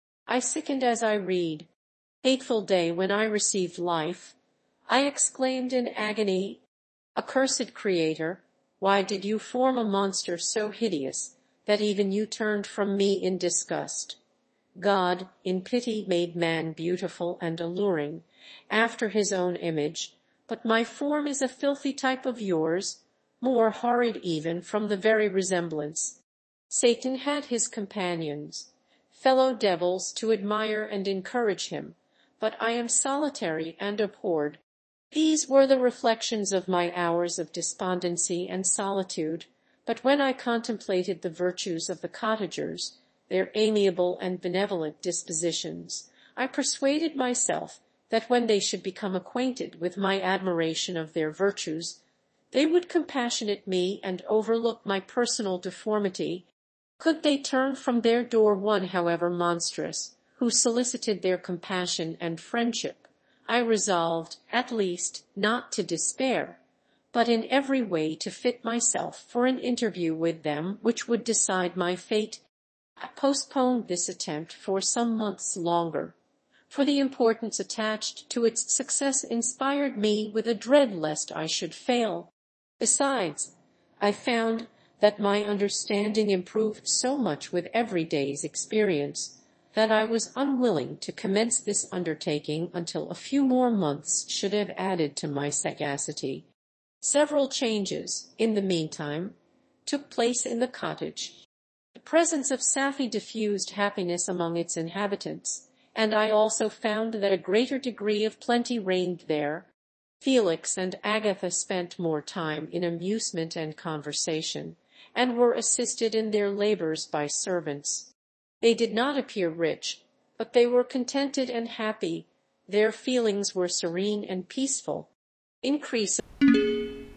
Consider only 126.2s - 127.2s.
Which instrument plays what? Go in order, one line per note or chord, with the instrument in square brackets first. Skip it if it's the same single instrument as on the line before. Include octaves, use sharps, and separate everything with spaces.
[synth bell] C#4
A#3
G#4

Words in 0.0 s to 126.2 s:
I sickened as I read. Hateful day when I received life! I exclaimed in agony, Accursed Creator, why did you form a monster so hideous that even you turned from me in disgust? God, in pity, made man beautiful and alluring, after his own image, but my form is a filthy type of yours, more horrid even from the very resemblance. Satan had his companions fellow devils to admire and encourage him, but I am solitary and abhorred. These were the reflections of my hours of despondency and solitude, but when I contemplated the virtues of the cottagers, their amiable and benevolent dispositions, I persuaded myself that when they should become acquainted with my admiration of their virtues, they would compassionate me and overlook my personal deformity could they turn from their door one, however monstrous, who solicited their compassion and friendship, I resolved, at least, not to despair, but in every way to fit myself for an interview with them which would decide my fate. I postponed this attempt for some months longer, for the importance attached to its success inspired me with a dread lest I should fail. Besides, I found that my understanding improved so much with every day's experience that I was unwilling to commence this undertaking until a few more months should have added to my sagacity. Several changes, in the meantime, took place in the cottage. The presence of Safie diffused happiness among its inhabitants, and I also found that a greater degree of plenty reigned there. Felix and Agatha spent more time in amusement and conversation, and were assisted in their labours by servants. They did not appear rich, but they were contented and happy, their feelings were serene and peaceful. Increase